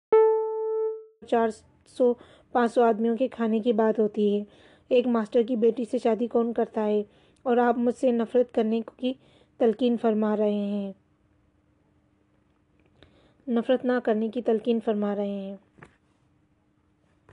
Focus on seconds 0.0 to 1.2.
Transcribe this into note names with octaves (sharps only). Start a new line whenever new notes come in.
A4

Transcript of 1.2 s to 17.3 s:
چار سو، پانچ سو آدمیوں کے کھانے کی بات ہوتی ہے۔ ایک ماسٹر کی بیٹی سے شادی کون کرتا ہے؟ اور آپ مجھ سے نفرت کرنے کی تلقین فرما رہے ہیں۔ نفرت نہ کرنے کی تلقین فرما رہے ہیں۔